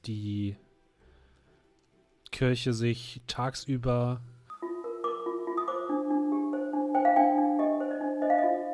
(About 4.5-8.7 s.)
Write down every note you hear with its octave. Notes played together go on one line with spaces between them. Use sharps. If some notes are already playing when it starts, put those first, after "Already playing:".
Already playing: D#6
F4
A#4
A#4 D6
F4
F4
D#6
C5 D6
D4
D4
G4
C5
D4
C5 G5
F5
D4 G5
D4
G4 D#5
C5
D5
D4
C5 D#5
F5
F4 D#5